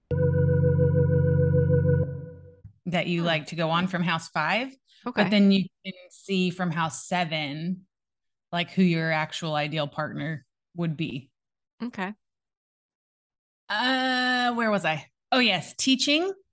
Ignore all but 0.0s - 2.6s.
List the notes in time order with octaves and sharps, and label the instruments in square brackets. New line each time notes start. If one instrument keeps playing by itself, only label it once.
[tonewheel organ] F#2 C#3 E3 B4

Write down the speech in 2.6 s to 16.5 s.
that you Hmm. like to go on from house five. Okay. But then you can see from house seven, like who your actual ideal partner would be. okay. Uh, where was I? Oh, yes, teaching.